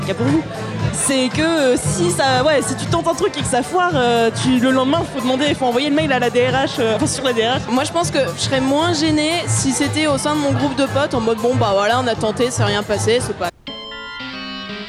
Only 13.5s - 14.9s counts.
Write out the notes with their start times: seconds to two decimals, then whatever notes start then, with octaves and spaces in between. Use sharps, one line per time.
13.68 A3 C#4 C6
13.91 A5 B5 F6
14.20 B2 C4
14.33 G3 F#4 D#5
14.69 G#3 A#3 E4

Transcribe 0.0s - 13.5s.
le cas pour vous. C'est que euh, si ça, ouais, si tu tentes un truc et que ça foire, euh, tu, le lendemain, faut demander, il faut envoyer le mail à la DRH, euh, enfin sur la DRH. Moi, je pense que je serais moins gênée si c'était au sein de mon groupe de potes en mode bon, bah voilà, on a tenté, c'est rien passé, c'est pas